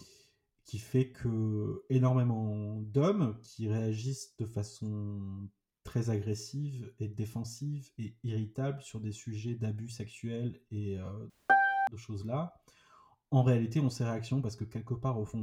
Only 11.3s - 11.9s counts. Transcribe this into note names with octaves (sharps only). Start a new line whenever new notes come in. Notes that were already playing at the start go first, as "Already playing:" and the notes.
G5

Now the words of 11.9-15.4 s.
de choses là, en réalité ont ces réactions parce que quelque part au fond